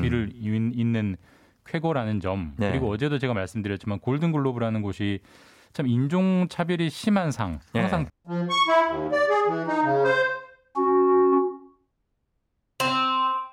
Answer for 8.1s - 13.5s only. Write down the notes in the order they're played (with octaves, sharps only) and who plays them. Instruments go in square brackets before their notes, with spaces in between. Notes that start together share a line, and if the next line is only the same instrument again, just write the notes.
[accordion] F3
C#6
E4
D#2
D5
G#4
E3
D#4
C#3
C5
[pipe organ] C#4 F#4
[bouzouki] C4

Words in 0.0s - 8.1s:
귀를 잇- 잇는 쾌거라는 점 네. 그리고 어제도 제가 말씀드렸지만 골든글로브라는 곳이 참 인종 차별이 심한 상, 항상 네.